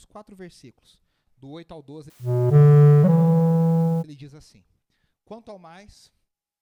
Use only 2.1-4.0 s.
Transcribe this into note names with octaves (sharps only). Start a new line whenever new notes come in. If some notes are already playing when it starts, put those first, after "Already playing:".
B2
D3
F#3
E3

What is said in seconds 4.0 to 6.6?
ele diz assim: Quanto ao mais,